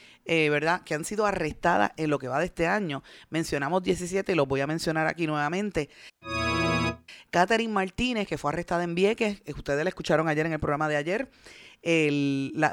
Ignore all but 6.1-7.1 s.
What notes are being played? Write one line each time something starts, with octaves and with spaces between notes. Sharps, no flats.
E2 A#2 E4 C#5 D#6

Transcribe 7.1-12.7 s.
Catherine Martínez, que fue arrestada en Vieques, eh, ustedes la escucharon ayer en el programa de ayer. El,